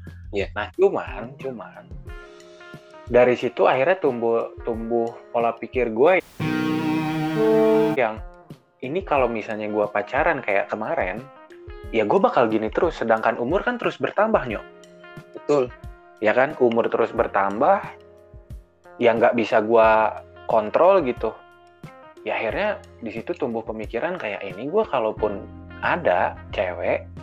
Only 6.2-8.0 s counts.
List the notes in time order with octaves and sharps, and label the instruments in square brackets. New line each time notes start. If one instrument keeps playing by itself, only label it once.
[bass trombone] B1 [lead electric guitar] D#3
[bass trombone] A3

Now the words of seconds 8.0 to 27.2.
yang ini kalau misalnya gue pacaran kayak kemarin ya gue bakal gini terus sedangkan umur kan terus bertambah nyok. Betul. Ya kan umur terus bertambah yang nggak bisa gue kontrol gitu. Ya akhirnya di situ tumbuh pemikiran kayak ini gue kalaupun ada cewek